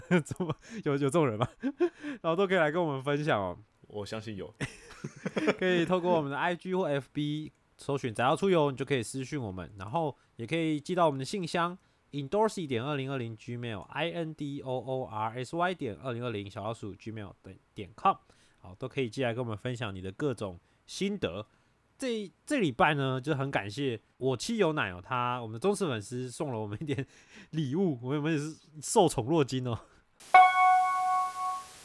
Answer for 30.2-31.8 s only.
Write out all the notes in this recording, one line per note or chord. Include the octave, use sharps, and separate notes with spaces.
F#5 C#6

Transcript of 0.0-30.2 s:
怎么有有这种人吗？然后都可以来跟我们分享哦。我相信有，可以透过我们的 IG 或 FB 搜寻“只要出游”，你就可以私讯我们，然后也可以寄到我们的信箱 indorsy 点二零二零 gmail i n d o o r s y 点二零二零小老鼠 gmail 等点 com，好，都可以寄来跟我们分享你的各种心得。这这礼拜呢，就很感谢我妻有奶哦，他我们的忠实粉丝送了我们一点礼物，我们也是受宠若惊哦。